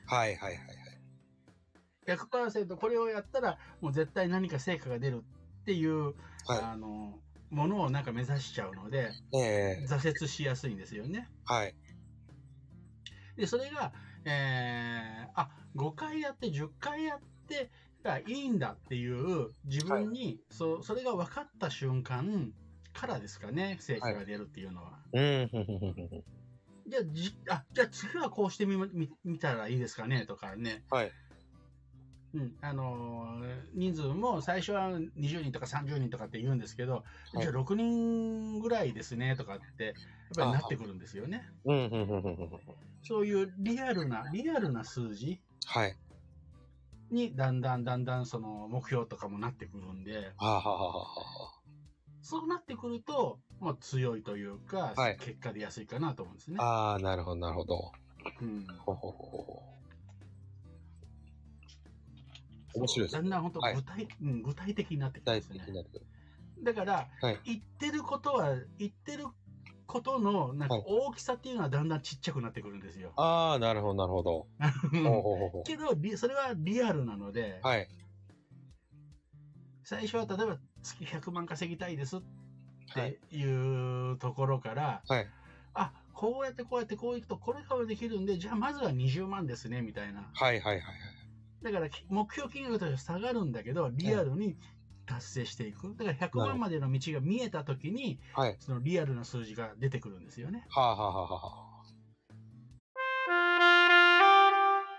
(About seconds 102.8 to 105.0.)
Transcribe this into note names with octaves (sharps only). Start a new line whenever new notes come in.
C5
F4
F4
F4
G4
G4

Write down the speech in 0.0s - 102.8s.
はいはいはいはい。100%これをやったらもう絶対何か成果が出る っていう、はい、あのものをなんか目指しちゃうので、えー、挫折しやすいんですよね。はい。で、それが、えー、あ、5回やって10回やって がいいんだっていう自分に、はい、そそれが分かった瞬間、からですかね、成果が出るっていうのは。うん。じゃあ、じあ、じゃあ次はこうしてみ、み、見たらいいですかねとかね。はい。うん、あのー、人数も最初は20人とか30人とかって言うんですけど、は い、じゃあ6人ぐらいですねとかって、やっ ぱりなってくるんですよね。うん、そういうリアルな、リアルな数字。はい。に、だんだんだんだんその目標とかもなってくるんで。そうなってくると、まあ、強いというか、はい、結果出やすいかなと思うんですね。ああ、なるほど、なるほど。うん。ほほほほ。面白いです、ね。だんだん本当具体、はい、うん、具体的になってきますね。だから、はい、言ってることは、言ってることの、なんか大きさっていうのはだんだんちっちゃくなってくるんですよ。ああ、なるほど、なるほど。けど、それはリアルなので、はい。最初は例えば月100万稼ぎたいですっ ていうところから、はい、あ、こうやってこうやってこういくとこれからできるんで、じゃあまずは20万ですね、みたいな。はいはいはい。だから目標金額としては下がるんだけど、リアルに達成していく。だから100万までの道が見えたときに、はい、そのリアルな数字が出てくるんですよね。はあ、はあはあ、